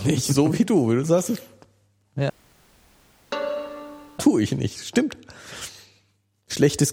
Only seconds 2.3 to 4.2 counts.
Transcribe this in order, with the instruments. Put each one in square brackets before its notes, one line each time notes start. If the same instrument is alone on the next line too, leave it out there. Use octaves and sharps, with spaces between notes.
[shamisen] D4 C#5